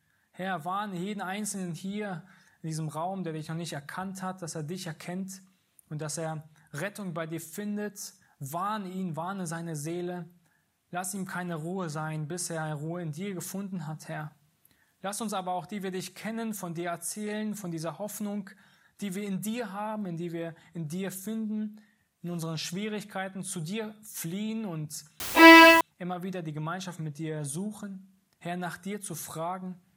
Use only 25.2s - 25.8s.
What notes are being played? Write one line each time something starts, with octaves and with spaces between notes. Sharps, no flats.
E4